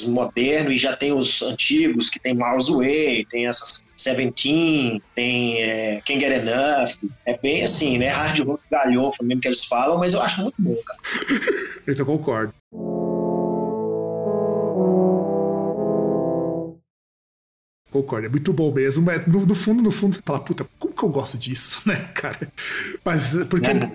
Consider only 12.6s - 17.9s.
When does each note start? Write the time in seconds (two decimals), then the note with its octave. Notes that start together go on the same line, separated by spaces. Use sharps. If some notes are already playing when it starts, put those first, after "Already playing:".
12.74 F2 C#3 F3 A3
13.74 A2 E3
14.24 G#3
14.74 G2 E3 F#3
15.23 G3
15.73 F2 C3 E3 G#3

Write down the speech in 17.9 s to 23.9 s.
concordo. É muito bom mesmo. Mas no, no fundo, no fundo, você fala, puta, como que eu gosto disso, né, cara? Mas porque, é.